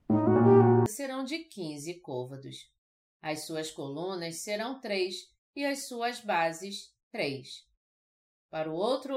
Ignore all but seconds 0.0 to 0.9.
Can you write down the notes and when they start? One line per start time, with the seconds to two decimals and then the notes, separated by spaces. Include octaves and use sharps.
0.10 A2 D#4
0.27 A2 F#4
0.36 A#2
0.44 G4
0.61 F#4